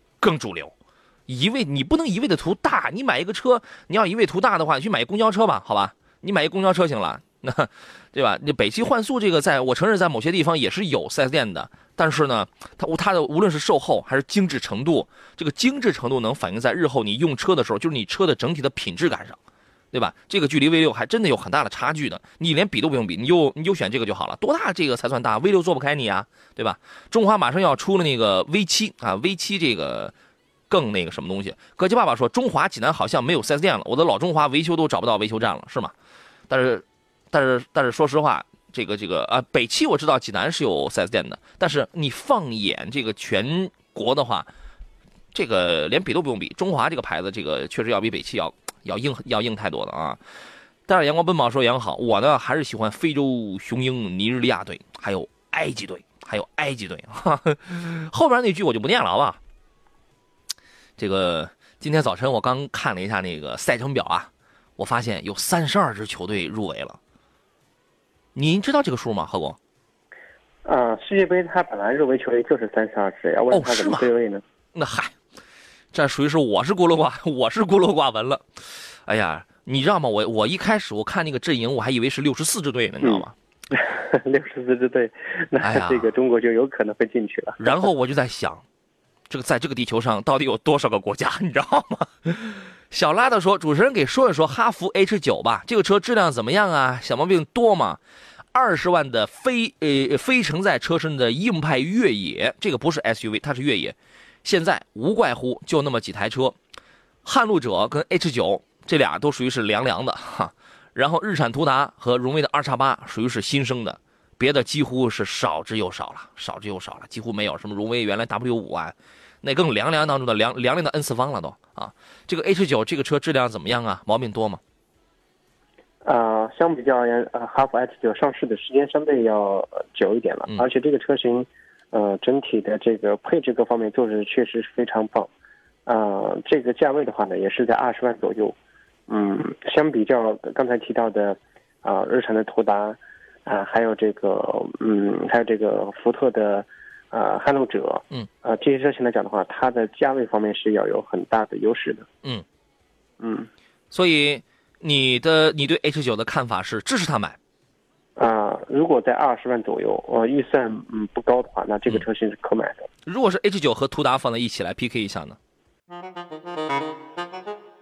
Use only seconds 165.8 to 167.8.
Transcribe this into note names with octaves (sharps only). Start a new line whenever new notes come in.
F3
F#3
F3
D#3
F3
D#3
C#3
D#3
F3
F#3
G#3